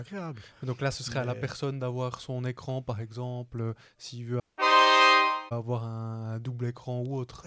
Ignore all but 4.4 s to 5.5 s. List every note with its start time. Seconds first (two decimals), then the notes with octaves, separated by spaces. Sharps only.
4.60 D#4 G4 C5 D5 C6 D#6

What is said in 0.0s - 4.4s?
agréable. Donc là, ce serait à la personne d'avoir son écran, par exemple, euh, s'il veut